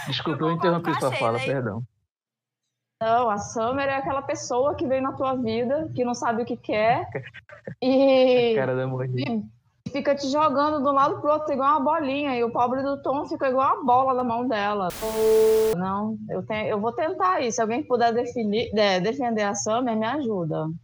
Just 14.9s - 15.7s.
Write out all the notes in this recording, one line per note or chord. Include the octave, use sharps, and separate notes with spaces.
A3